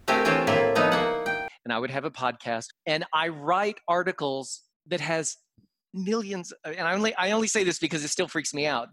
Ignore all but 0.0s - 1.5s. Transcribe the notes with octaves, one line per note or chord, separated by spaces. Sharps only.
A3 C4 G4 A#4 G#5
E3 C4 F4 C#5 A5
A2 A#3 E4 F4
F3 B3 D#4 E4
A#3 F#5
G5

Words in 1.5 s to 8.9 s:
and I would have a podcast and I write articles that has millions uh, and I only I only say this because it still freaks me out